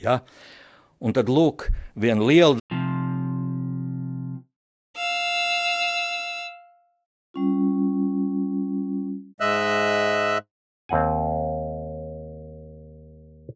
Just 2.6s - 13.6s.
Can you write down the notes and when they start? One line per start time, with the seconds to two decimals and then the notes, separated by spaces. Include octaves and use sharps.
2.71 C3 F3
4.97 F5 E6
7.34 G3 C#4 F4
9.40 G#2 G#3 D#5 E5 E6 F#6
10.89 D#2 C4 F#5 G#5